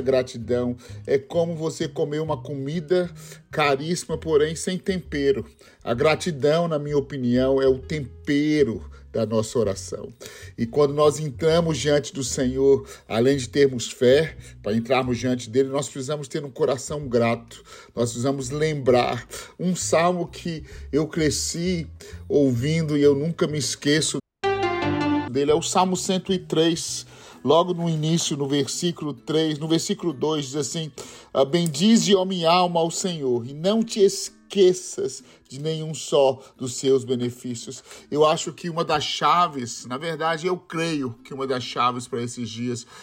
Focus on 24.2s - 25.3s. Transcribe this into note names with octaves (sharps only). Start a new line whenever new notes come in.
G#1 G4
F4
G2 D3 D4
D4